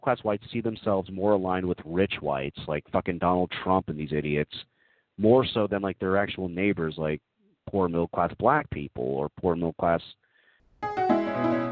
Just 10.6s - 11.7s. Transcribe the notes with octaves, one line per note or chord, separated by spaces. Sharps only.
G#4
F#4
G#3 E4
C#4
B2
E4
C#4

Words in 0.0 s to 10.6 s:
class whites see themselves more aligned with rich whites, like fucking Donald Trump and these idiots, more so than like their actual neighbors, like poor middle class black people or poor middle class,